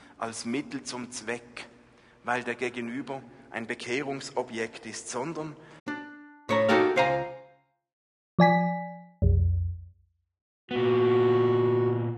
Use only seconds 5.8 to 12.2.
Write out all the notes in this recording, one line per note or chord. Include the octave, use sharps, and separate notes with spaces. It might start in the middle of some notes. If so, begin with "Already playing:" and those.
D4
A2 C#5 A#5
D#4 F#4 G4 A4 A#4 F5
C#2 C5 F5 G#5 A#5
F3 D5 G#5 B6
B1 F2
A#2 B3 F#4